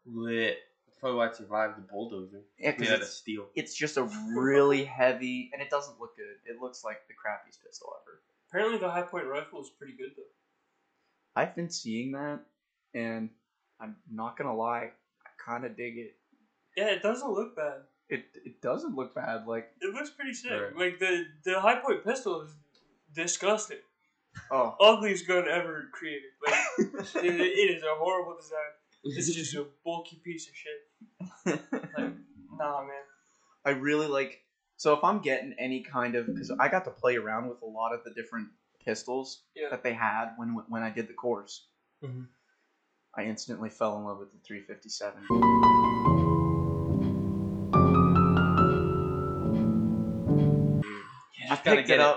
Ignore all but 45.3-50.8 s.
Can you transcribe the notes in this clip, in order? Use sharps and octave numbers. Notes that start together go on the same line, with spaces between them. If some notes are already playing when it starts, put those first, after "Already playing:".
Already playing: C2 A#2 F#3 A#3 C6
B5
B5
C6
F#1 E2 C#3 E3 C6
G#1 G2 E3
F#1 F2 C#3 F#3 D6
D#6
E6
F6
E2 C#3 F#3 E6
A#1 A2 E3
A1 G2 D3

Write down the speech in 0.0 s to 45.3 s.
Lit. That's probably why it survived the bulldozer. Yeah, because it's, steel. it's just a really heavy, and it doesn't look good. It looks like the crappiest pistol ever. Apparently the Hi-Point rifle is pretty good though. I've been seeing that, and I'm not gonna lie, I kind of dig it. Yeah, it doesn't look bad. It it doesn't look bad. Like It looks pretty sick. Right. Like the the Hi-Point pistol is disgusting. Oh, Ugliest gun ever created. Like it, it is a horrible design. It's just a bulky piece of shit. Like, nah, man. I really like. So if I'm getting any kind of, because I got to play around with a lot of the different pistols Yeah. that they had when when I did the course. Mhm. I instantly fell in love with the 357, dude.